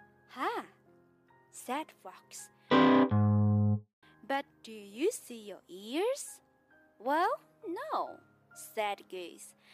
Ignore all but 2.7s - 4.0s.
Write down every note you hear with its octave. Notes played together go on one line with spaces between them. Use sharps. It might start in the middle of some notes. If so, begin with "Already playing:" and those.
C4 D4 G4 B4
G#2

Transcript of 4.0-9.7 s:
But do you see your ears? Well, no, said Goose.